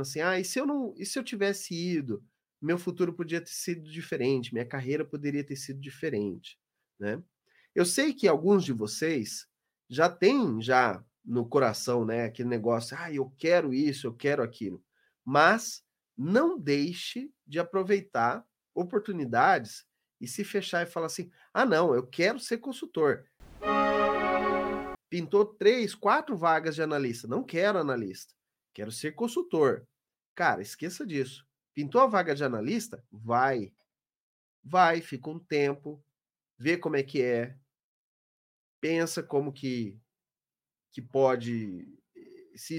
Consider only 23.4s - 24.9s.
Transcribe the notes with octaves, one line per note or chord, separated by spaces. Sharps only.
G#3 C#4 G#4 D#5
G#3 C#4 F#4